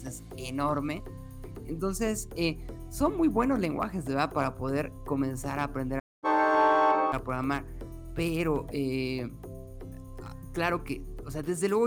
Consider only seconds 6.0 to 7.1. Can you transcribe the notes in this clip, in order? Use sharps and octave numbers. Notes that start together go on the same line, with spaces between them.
D4 D#4 G4 A4 C5 C#6